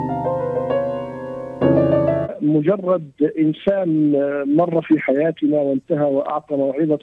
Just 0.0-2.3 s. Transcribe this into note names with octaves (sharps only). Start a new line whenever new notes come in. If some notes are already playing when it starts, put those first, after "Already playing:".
Already playing: E2 C3 D#3 A5 A#5
F5
C5
B4
C5
C#5
F2 C#3 E3 C#5
D5
D5
E5